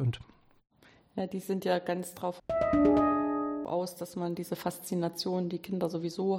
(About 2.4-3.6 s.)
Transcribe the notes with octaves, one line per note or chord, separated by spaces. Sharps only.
E5
D#5
D4
G#4
D#5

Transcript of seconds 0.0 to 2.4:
und ja, die sind ja ganz drauf